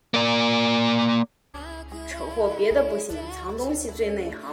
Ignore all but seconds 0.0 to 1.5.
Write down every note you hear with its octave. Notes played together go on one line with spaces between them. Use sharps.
A#3 D5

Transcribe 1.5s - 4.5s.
丑货别的不行，藏东西最内行。